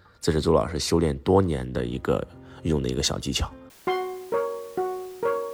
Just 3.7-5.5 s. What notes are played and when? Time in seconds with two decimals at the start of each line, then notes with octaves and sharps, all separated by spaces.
3.87 F#4 C6
4.32 A#4 C#5
4.77 F#4
5.23 A#4 C#5